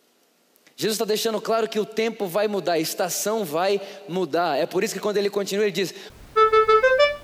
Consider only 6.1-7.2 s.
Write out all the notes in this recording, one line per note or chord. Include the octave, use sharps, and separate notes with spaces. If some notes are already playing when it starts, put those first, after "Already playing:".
A4
A4
A4
C5
D5